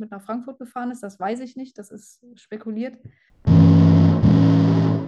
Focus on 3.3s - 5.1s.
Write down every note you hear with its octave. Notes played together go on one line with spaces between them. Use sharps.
G2 E3 A3 C#4
A2 E3 G#3 C#4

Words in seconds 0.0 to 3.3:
mit nach Frankfurt gefahren ist. Das weiß ich nicht, das ist spekuliert